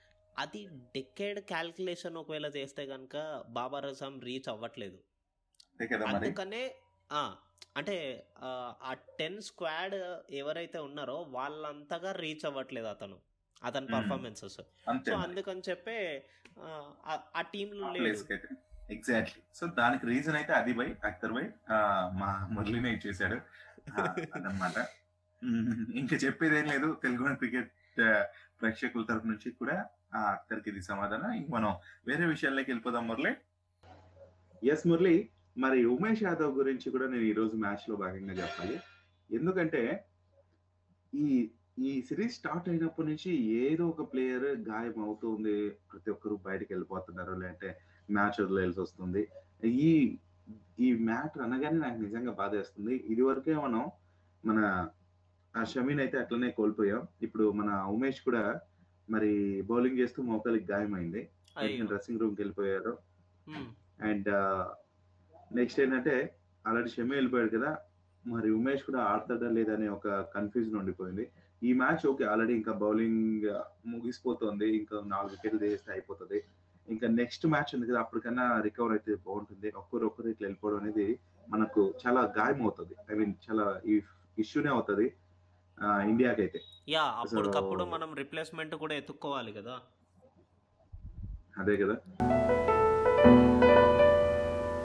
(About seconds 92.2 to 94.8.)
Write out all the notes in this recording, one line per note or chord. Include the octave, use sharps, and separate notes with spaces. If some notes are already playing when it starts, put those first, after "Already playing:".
Already playing: E2 B2 A3 F#5
E5
B4
A4
B4
D5
E2 B2 A3 B4
B4
D5
B4
D5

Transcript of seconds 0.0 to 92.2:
అది డెకేడ్ క్యాల్కులేషన్ ఒకవేళ చేస్తే కనుక బాబా రజాం రీచ్ అవ్వట్లేదు అంతే కదా మరి? అందుకనే ఆ, అంటే ఆ, టెన్ స్క్వాడ్ ఎవరైతే ఉన్నారో వాళ్ళంతగా రీచ్ అవ్వట్లేదు అతను అతని. పర్ఫార్మెన్సెస్. సో. అందుకని చెప్పే ఆ, అయితే. ఎగ్జాక్ట్లీ సో దానికి రీజన్ అయితే అది బై అక్తర్ బై మా మురళినే ఇచ్చేసాడు. ఉమ్, ఇంకా చెప్పేది ఏం లేదు. తెలుగు క్రికెట్ ప్రేక్షకుల తరపు నుంచి కూడా ఆ అక్తర్కి ఇది సమాధానం. ఇంక మనం వేరే విషయాల్లోకి వెళ్ళిపోదాం మురళి. ఎస్ మురళి. మరి ఉమేష్ యాదవ్ గురించి కూడా నేను ఈ రోజు మ్యాచ్లో భాగంగా చెప్పాలి. ఎందుకంటే ఈ ఈ సిరీస్ స్టార్ట్ అయినప్పటి నుంచి ఏదో ఒక ప్లేయర్ గాయం అవుతుంది. ప్రతి ఒక్కరు బయటకు వెళ్ళిపోతున్నారు. లేదంటే మ్యాచ్ వదిలేయాల్సి వస్తుంది. ఈ ఈ మ్యాటర్ అనగానే నాకు నిజంగా బాధ వేస్తుంది. ఇది వరకే మనం మన ఆ షమీన్ అయితే అట్లనే కోల్పోయాం. ఇప్పుడు మన ఉమేష్ కూడా మరి బౌలింగ్ చేస్తూ మోకాలికి గాయమైంది. డ్రెస్సింగ్ రూమ్కి వెళ్ళిపోయారు. అండ్ నెక్స్ట్ ఏంటంటే ఆల్రెడీ షమి వెళ్ళిపోయాడు కదా మరి ఉమేష్ కూడా ఆడతాడా లేదనే ఒక కన్ఫ్యూజన్ ఉండిపోయింది. ఈ మ్యాచ్ ఓకే ఆల్రెడీ ఇంకా బౌలింగ్ ముగిసిపోతుంది ఇంకా నాలుగు వికెట్లు తీస్తే అయిపోతుంది. ఇంకా నెక్స్ట్ మ్యాచ్ ఉంది కదా అప్పటికన్నా రికవర్ అయితే బాగుంటుంది. ఒక్కరు ఒక్కరు ఇట్లా వెళ్ళిపోవడం అనేది మనకు చాలా గాయం అవుతుంది ఐ మీన్ చాలా ఇష్యూనే అవుతుంది ఇండియాకి అయితే. యా అప్పటికప్పుడు మనం రిప్లేస్మెంట్ కూడా ఎత్తుక్కోవాలి కదా. అదే కదా.